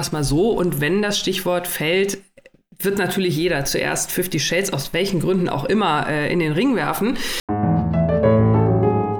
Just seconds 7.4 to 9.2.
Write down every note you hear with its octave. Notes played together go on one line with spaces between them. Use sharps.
G#2
E2
E2
E2 E5
A3 D5
A2 C#5
A1
A1 A4
F#3
G#2 G#4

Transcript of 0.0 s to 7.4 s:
es mal so. Und wenn das Stichwort fällt, wird natürlich jeder zuerst Fifty Shades, aus welchen Gründen auch immer, äh, in den Ring werfen.